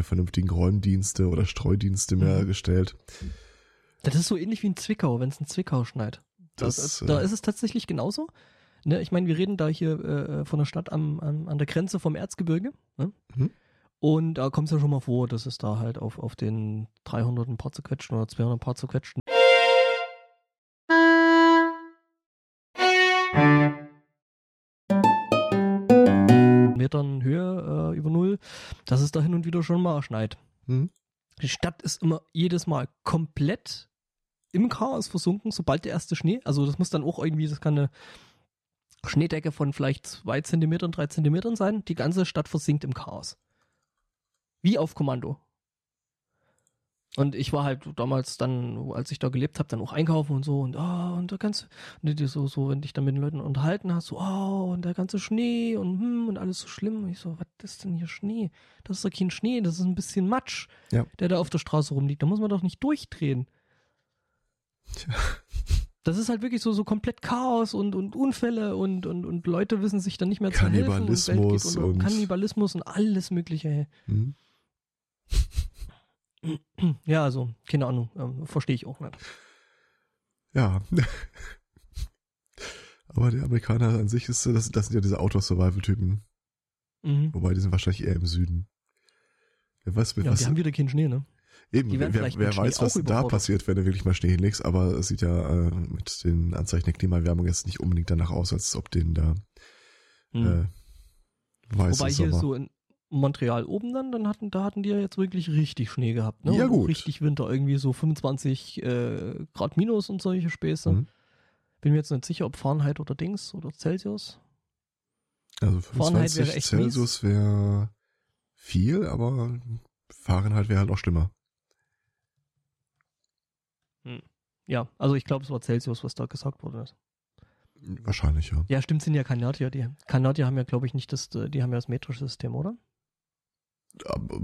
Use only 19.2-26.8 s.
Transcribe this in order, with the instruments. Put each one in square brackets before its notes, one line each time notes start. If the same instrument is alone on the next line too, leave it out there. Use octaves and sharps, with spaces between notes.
[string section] A#4 C5 F5
[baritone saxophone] E4
[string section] F#4
D3
[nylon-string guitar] G3
A5
D#5
G3
B3
G2
B2